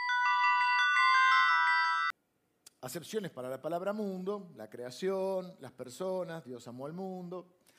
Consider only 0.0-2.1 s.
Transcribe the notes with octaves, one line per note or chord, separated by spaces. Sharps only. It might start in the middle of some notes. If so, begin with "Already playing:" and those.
Already playing: B5 B6
F#6
D6
D6
B6
F#6
C6 B6
G6
E6
B5 E6
B6
G6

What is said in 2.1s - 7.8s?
acepciones para la palabra mundo, la creación, las personas, Dios amó al mundo,